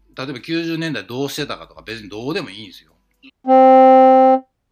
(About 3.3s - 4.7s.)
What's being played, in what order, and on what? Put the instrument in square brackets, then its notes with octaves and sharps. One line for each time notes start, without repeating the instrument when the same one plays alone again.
[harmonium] C4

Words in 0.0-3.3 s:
例えば90年代どうしてたかとか別にどうでもいいんですよ